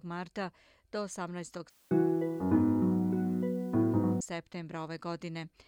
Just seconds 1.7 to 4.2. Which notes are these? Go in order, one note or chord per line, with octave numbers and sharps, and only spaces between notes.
E3 F#4
B4
F#2
G#2 B3
F#3
F#4
B4
A2 B3
G#2
F#3